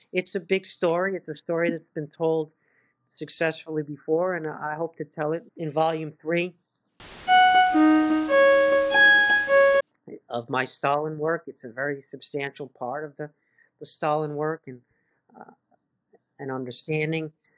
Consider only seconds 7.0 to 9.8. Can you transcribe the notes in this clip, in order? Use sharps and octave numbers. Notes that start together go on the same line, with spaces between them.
F#5
D#4
C#5
G#5
C#5